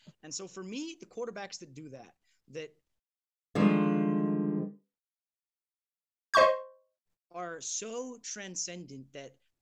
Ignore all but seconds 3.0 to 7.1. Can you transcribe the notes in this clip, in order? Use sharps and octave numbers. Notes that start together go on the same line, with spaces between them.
D3 D#3 F3 G3 G#3
C5 D#5 C6 C#6 G6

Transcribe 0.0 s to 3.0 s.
And so for me, the quarterbacks that do that, that